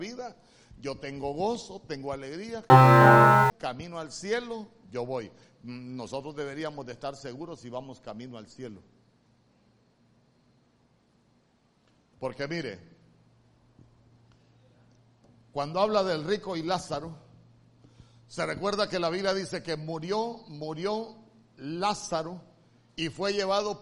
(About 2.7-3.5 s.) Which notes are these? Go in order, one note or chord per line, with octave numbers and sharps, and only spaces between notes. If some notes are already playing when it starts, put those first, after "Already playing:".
Already playing: C3 C4
A#2
G#3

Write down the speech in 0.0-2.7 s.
vida, yo tengo gozo, tengo alegría,